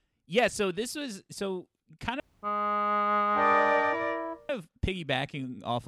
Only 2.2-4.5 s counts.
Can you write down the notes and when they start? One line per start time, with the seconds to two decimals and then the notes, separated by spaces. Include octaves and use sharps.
2.44 G#3
3.36 D4 A#4 D5 D#5 G5
3.92 E4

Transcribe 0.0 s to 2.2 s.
yeah. So this was so kind